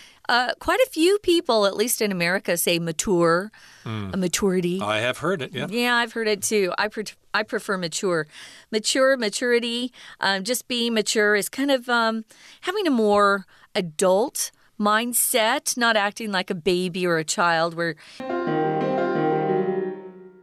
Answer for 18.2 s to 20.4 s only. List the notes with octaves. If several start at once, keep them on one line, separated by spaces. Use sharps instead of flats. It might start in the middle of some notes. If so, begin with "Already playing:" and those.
Already playing: C4
F4
D#3
G3
C4
F4
D#3
G3
F#3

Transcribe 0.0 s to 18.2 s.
uh, quite a few people, at least in America, say mature, mm. maturity. I have heard it. Yeah, yeah, I've heard it too. I pre I prefer mature, mature, maturity. Um, just being mature is kind of um, having a more adult mindset, not acting like a baby or a child where